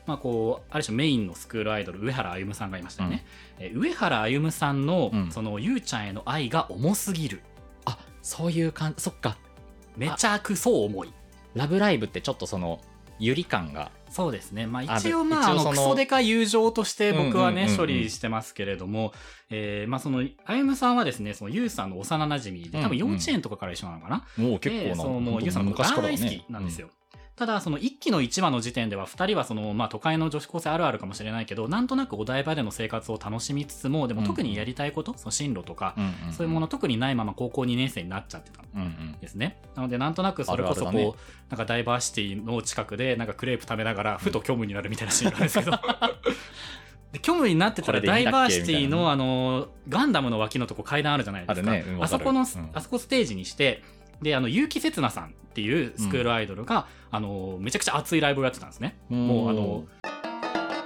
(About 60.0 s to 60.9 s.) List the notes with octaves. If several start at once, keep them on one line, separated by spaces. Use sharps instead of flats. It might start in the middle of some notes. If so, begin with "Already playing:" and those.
D4 D#5 A5
A#3 E4
B3 A4 D#5
E3 A4 D5 F5 B5
E3 D4 D#4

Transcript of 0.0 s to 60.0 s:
まあ、こうある種メインのスクールアイドル上原歩夢さんがいましたよね、えー上原歩夢さんの、うん。そのゆうちゃんへの愛が重すぎる。あそういう感じそっか。めちゃくそ重い。ラブライブってちょっとそのゆり感がそうですね。まああ一応まあ、あの、クソデカ友情として僕はね、処理してますけれども、えーまあその、あゆむさんはですね、そのゆうさんの幼馴染で、多分幼稚園とかから一緒なのかな、もう結構なでそのもうゆうさんのこと大好きなんですよ。ただ、その一期の一話の時点では、二人はその、まあ都会の女子高生あるあるかもしれないけど、なんとなくお台場での生活を楽しみつつも、でも特にやりたいこと、その進路とか、うんうんうん。そういうもの特にないまま高校2年生になっちゃってたうんうん。ですね。なので、なんとなくそれこそこう、あるあるだね。なんかダイバーシティの近くで、なんかクレープ食べながら、ふと虚無になるみたいなシーンがあるんですけど。で虚無になってたらダイバーシティの、あの、ガンダムの脇のとこ階段あるじゃないですか。あるね。あそこの、うん。あそこステージにして、で、あの、結城刹那さんっていうスクールアイドルが、あの、めちゃくちゃ熱いライブをやってたんですね。もう、あの、